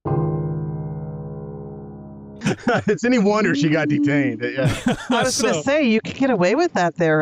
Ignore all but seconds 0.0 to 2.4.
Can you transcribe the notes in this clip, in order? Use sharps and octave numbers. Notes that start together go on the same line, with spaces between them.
C#2 G#2 D#3 G5 C6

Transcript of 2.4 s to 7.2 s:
it's any wonder she got detained. Yeah. I was going to say you could get away with that there.